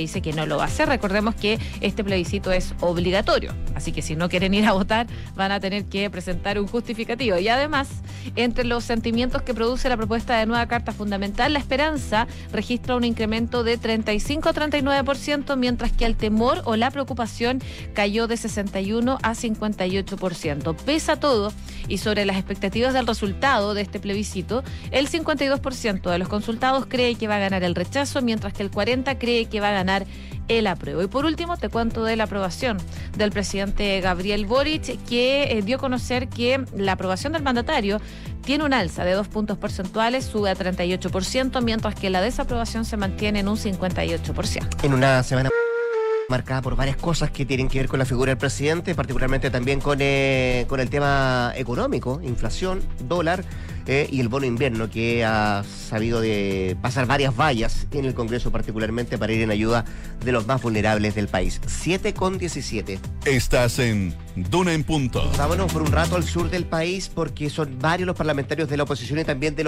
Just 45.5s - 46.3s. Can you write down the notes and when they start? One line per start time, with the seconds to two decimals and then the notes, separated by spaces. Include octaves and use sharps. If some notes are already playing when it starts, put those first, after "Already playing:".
Already playing: A#4
45.94 A4